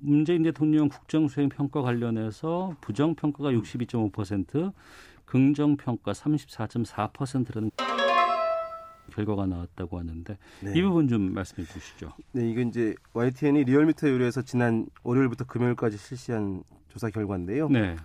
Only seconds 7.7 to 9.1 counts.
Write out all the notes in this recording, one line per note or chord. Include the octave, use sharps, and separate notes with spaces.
C4
A#3
C#5
F4
E5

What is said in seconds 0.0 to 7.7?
문재인 대통령 국정수행 평가 관련해서 부정평가가 62.5%, 긍정 평가 34.4%라는